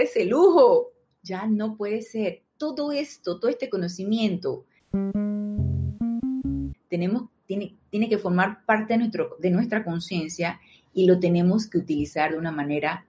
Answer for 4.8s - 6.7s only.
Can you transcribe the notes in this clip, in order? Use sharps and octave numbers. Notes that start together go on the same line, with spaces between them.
G3
G#3
F2 C3
A#3
C4
C#2 C#3 C#4